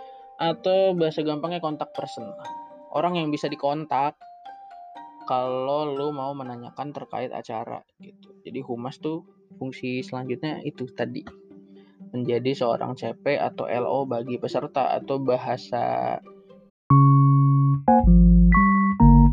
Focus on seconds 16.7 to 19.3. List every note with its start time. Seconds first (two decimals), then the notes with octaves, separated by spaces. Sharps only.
16.90 C#3 C#4 C#6
17.88 A#3 C5 F#5 G#5
18.04 G#1 F3
18.52 G3 C#6 B6
19.00 G#1 D3 A#3 A#5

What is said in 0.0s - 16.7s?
atau bahasa gampangnya kontak person. Orang yang bisa dikontak kalau lu mau menanyakan terkait acara gitu. Jadi humas tuh fungsi selanjutnya itu tadi menjadi seorang CP atau LO bagi peserta atau bahasa